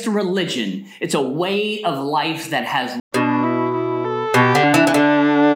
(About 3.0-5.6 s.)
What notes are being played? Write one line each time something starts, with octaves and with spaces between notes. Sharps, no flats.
B2 D4
E4
E4
A4
B2 G4
D3
D4
E3
E3
D3 D4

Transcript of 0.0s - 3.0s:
a religion, it's a way of life that has